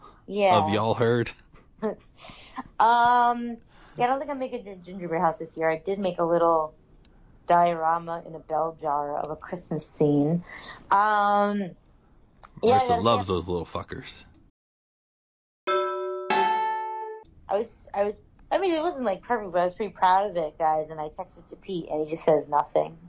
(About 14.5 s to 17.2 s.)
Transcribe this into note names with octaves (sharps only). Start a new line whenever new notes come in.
F#4 D5 E6
A4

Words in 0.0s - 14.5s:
Yeah. Of y'all heard. Um. Yeah, I don't think I'm making a gingerbread house this year. I did make a little diorama in a bell jar of a Christmas scene. Um. Yeah, Marissa gotta loves those little fuckers.